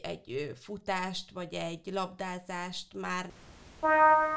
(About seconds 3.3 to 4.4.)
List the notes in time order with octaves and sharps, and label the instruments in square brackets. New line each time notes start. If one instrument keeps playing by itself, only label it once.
[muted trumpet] D#4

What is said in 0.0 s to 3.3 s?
egy futást vagy egy labdázást már